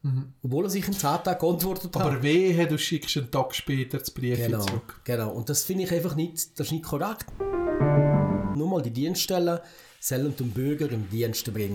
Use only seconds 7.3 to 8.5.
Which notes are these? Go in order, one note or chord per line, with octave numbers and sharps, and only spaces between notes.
G4
F4
D#4
D3 D4
D3
G2
G2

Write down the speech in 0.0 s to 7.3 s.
Obwohl er sich in 10 Tagen geantwortet hat. Aber wehe, du schickst einen Tag später das Brief Genau, zurück. genau. Und das finde ich einfach nicht, das ist nicht korrekt.